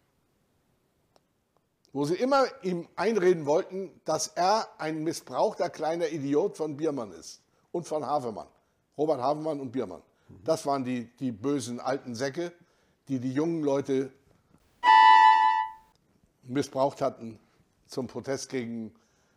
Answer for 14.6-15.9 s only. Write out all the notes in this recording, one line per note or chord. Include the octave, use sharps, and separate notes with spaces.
A5 B5